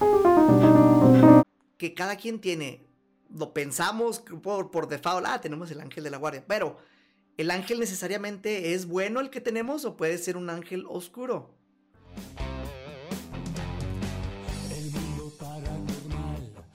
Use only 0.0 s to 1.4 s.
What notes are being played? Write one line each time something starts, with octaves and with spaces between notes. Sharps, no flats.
G#4
G4
F4
D#4
B2 G3 D4
D#4
D4
B2 G3 C4
D#4
D4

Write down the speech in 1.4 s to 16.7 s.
que cada quien tiene, lo pensamos por, por default, ah, tenemos el ángel de la guardia, pero ¿el ángel necesariamente es bueno el que tenemos o puede ser un ángel oscuro? El mundo paranormal